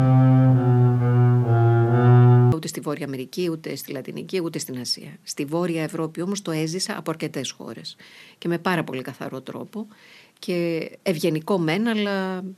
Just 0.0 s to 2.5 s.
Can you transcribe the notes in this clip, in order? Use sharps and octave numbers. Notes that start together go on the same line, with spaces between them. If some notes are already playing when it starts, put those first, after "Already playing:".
Already playing: C3
B2
B2
A#2
B2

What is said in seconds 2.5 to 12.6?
ούτε στη Βόρεια Αμερική, ούτε στη Λατινική, ούτε στην Ασία. Στη Βόρεια Ευρώπη όμως το έζησα από αρκετές χώρες και με πάρα πολύ καθαρό τρόπο και ευγενικό μεν, αλλά